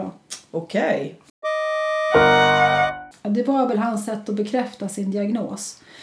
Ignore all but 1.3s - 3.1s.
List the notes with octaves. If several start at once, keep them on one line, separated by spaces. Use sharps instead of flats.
D#5 D6
G1 A#4 F#5 A#5